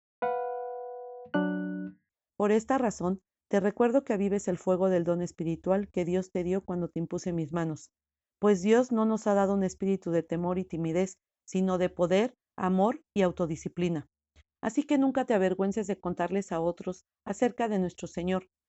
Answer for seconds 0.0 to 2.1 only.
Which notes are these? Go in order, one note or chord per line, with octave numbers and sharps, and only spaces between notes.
B4 F5 F#5
F#3 D4 F#6